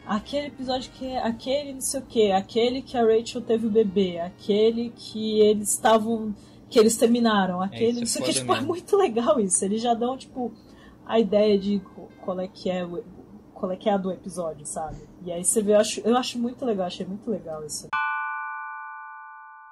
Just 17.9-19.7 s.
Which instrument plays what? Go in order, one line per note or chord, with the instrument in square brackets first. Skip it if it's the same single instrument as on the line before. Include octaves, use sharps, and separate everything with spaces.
[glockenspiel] A5 C6 D6 F#6 D7